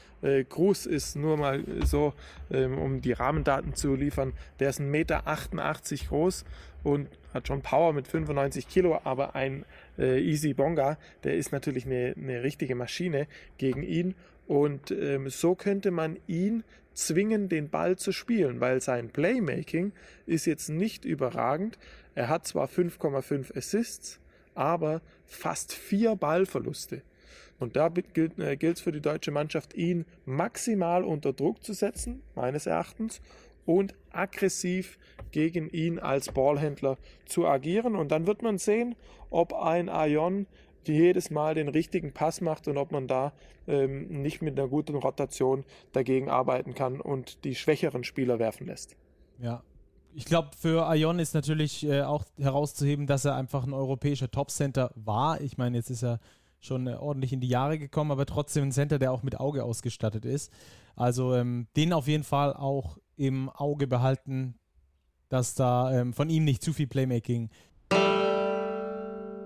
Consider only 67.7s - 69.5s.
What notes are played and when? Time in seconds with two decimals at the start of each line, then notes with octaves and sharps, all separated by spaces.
67.91 G3 A3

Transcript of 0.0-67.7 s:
Äh, Cruz ist nur mal so, ähm, um die Rahmendaten zu liefern, der ist 1,88 Meter groß und hat schon Power mit 95 Kilo, aber ein äh, Easy Bonga, der ist natürlich eine, eine richtige Maschine gegen ihn und ähm, so könnte man ihn zwingen, den Ball zu spielen, weil sein Playmaking ist jetzt nicht überragend. Er hat zwar 5,5 Assists, aber fast vier Ballverluste. Und da gilt es äh, für die deutsche Mannschaft, ihn maximal unter Druck zu setzen, meines Erachtens, und aggressiv gegen ihn als Ballhändler zu agieren. Und dann wird man sehen, ob ein Ion jedes Mal den richtigen Pass macht und ob man da ähm, nicht mit einer guten Rotation dagegen arbeiten kann und die schwächeren Spieler werfen lässt. Ja, ich glaube, für Ion ist natürlich äh, auch herauszuheben, dass er einfach ein europäischer Top-Center war. Ich meine, jetzt ist er schon äh, ordentlich in die Jahre gekommen, aber trotzdem ein Center, der auch mit Auge ausgestattet ist. Also ähm, den auf jeden Fall auch im Auge behalten, dass da ähm, von ihm nicht zu viel Playmaking